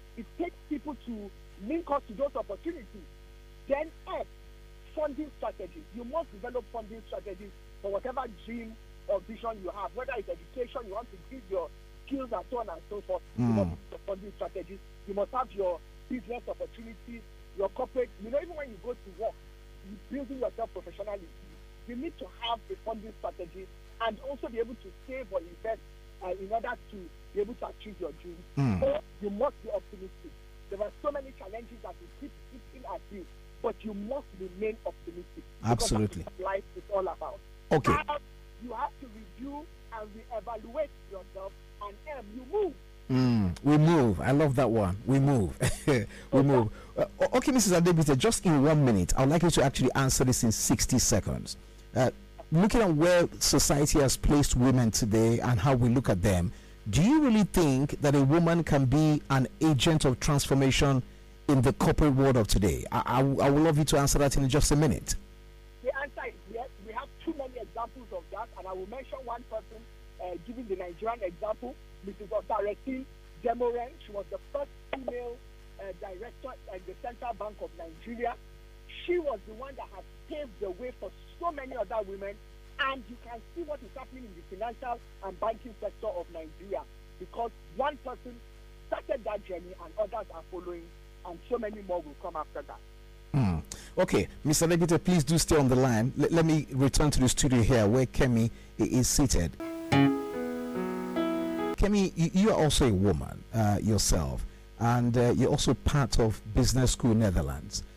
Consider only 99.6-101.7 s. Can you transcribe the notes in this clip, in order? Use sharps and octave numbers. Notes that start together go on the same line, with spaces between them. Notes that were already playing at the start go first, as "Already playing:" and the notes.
Already playing: E4
C#3 G#4
B3
F#3
E4
G#4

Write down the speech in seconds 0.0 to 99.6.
it takes people to link us to those opportunities. Then F, funding strategies. You must develop funding strategies for whatever dream or vision you have, whether it's education, you want to build your skills and so on and so forth. Mm. You must hmm. have funding strategies. You must have your business opportunities, your corporate, you know, even when you go to work, building yourself professionally, you need to have a funding strategy and also be able to save or invest uh, in order to be able to achieve your dreams. Mm. So you must be optimistic. There are so many challenges that will keep hitting at you, but you must remain optimistic. Absolutely. life is all about. Okay. And you have to review and re-evaluate yourself, and M, you move. Mm, we move. I love that one. We move. we move. Uh, okay, Mrs. Adegbite, just in one minute, I'd like you to actually answer this in 60 seconds. Uh, looking at where society has placed women today and how we look at them, do you really think that a woman can be an agent of transformation in the corporate world of today? I, I, I would love you to answer that in just a minute. The answer is yes. We have too many examples of that, and I will mention one person uh, giving the Nigerian example. Mrs. Otareki Demoren. She was the first female uh, director at the Central Bank of Nigeria. She was the one that has paved the way for so many other women. And you can see what is happening in the financial and banking sector of Nigeria because one person started that journey and others are following, and so many more will come after that. Okay, Mr. Adegbite, please do stay on the line. L let me return to the studio here where Kemi is seated.